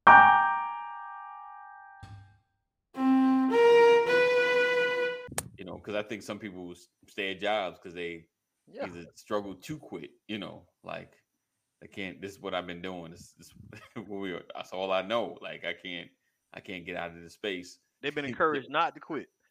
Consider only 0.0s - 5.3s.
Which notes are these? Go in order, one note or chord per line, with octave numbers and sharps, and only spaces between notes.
G5 G#5 A#5 D6 G6
C4
A#4
B4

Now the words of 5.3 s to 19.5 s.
you know, because I think some people stay at jobs because they Yeah. either struggle to quit. You know, like I can't. This is what I've been doing. This, this what we. are- That's all I know. Like I can't. I can't get out of this space. They've been encouraged not to quit.